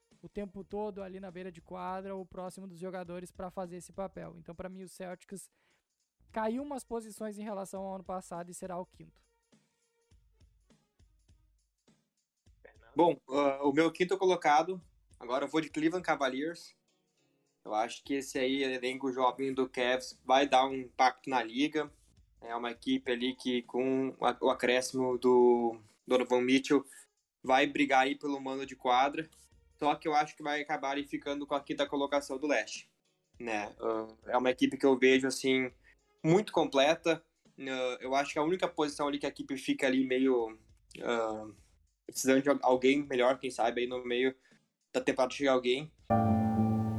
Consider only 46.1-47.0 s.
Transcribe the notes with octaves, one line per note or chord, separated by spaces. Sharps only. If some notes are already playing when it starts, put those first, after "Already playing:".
Already playing: A2 A3 D5 F5 G5
A2
A2